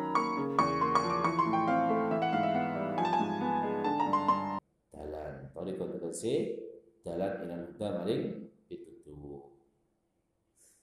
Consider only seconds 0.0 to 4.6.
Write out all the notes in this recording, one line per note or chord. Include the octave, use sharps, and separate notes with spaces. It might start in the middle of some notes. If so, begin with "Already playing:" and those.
Already playing: D#3 F#3 C#4 A#5 B5
A#3 C#6
C#3
E2 C#6
A#3 C6
C#6
F3
D6
E3 C#6
C6
A2
G5
C4 F5
A3
E3 E5
F#5
G#2 F5
E5
B3 F#5
G3
F3 G#5
A5
G#5
G#2
B3
G#3
D3 A5
A#5
G2
C6
G2 C6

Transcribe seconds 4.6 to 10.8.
dalan. Tariko tegese dalan ila huda maring pitutuh.